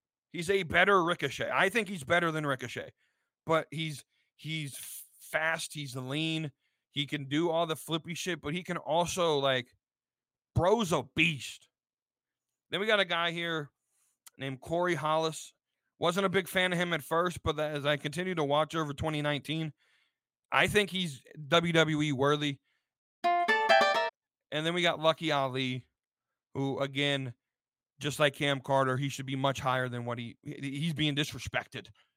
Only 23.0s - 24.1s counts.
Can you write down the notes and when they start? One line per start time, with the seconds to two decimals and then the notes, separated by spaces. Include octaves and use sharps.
23.24 F4
23.48 A4 D5 A5
23.69 D5 E5 G5 G#5
23.81 D5 G5
23.94 A#4 D5 E5